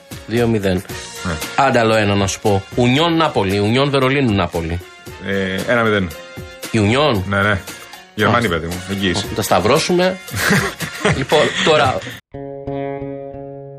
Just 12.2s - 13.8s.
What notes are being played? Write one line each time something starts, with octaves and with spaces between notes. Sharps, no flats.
C#3
C#3
C#3
C#3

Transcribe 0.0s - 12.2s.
2-0. Ναι. Άντε άλλο ένα να σου πω. Ουνιόν Νάπολη. Ουνιόν Βερολίνου Νάπολη. Ε, 1-0. Η Ουνιόν. Ναι, ναι. Γερμανοί, παιδί μου. Εγγύηση. Θα τα σταυρώσουμε. λοιπόν, τώρα